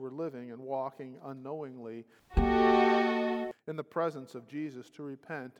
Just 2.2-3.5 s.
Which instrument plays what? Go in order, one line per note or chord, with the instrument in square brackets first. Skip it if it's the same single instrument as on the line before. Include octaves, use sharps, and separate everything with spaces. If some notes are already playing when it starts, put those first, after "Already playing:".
[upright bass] A#3 [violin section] F#4 A4 D#5 [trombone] G4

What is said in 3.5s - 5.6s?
in the presence of Jesus to repent